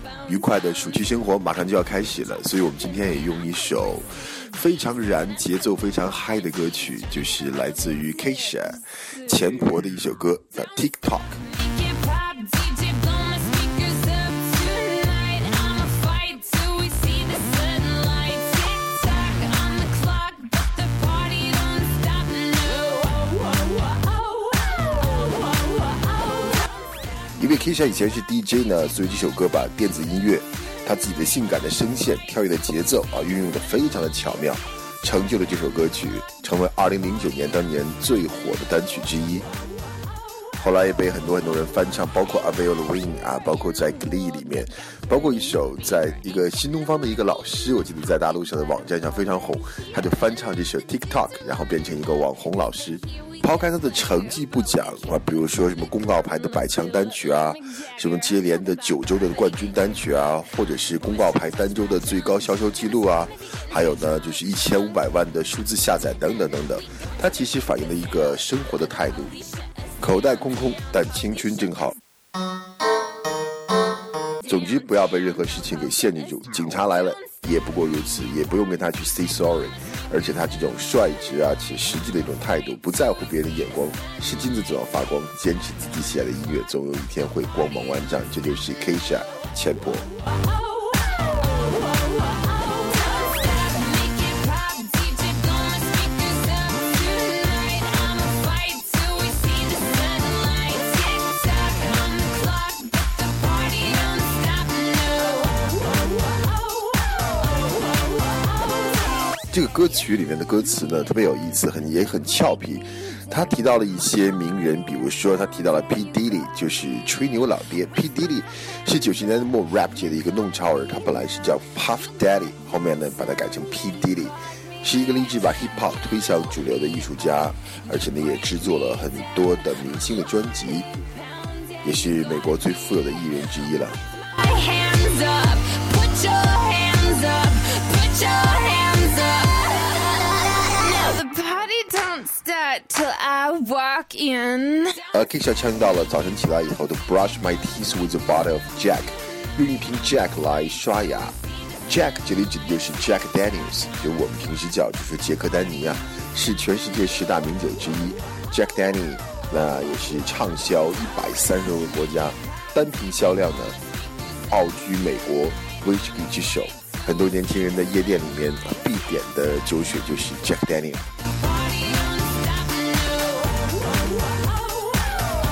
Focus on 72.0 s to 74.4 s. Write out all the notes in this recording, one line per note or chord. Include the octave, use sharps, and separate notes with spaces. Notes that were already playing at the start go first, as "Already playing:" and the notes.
F#3
A3 C4 D#4
D#3 D#5
F#3 A3 C4
D#3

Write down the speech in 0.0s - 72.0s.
愉快的暑期生活马上就要开始了，所以我们今天也用一首 非常燃、节奏非常嗨的歌曲，就是来自于 Kesha 前婆的一首歌叫 TikTok。Oh. 因为 Kesha 以前是 DJ 呢，所以这首歌把电子音乐、他自己的性感的声线、跳跃的节奏啊，运用的非常的巧妙，成就了这首歌曲 成为2009年当年最火的单曲之一。后来也被很多很多人翻唱，包括 Avril Lavigne 啊，包括在 Glee 里面，包括一首在一个新东方的一个老师，我记得在大陆上的网站上非常红，他就翻唱这首 TikTok，然后变成一个网红老师。抛开他的成绩不讲啊，比如说什么公告牌的百强单曲啊，什么接连的九周的冠军单曲啊，或者是公告牌单周的最高销售记录啊，还有呢就是一千五百万的数字下载等等等等，它其实反映了一个生活的态度。口袋空空，但青春正好。